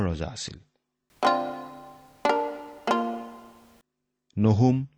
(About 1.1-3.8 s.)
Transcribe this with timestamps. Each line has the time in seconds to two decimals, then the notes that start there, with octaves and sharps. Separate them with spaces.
1.23 D3 C4 F4
2.25 D4 A#4
2.87 A#3 F4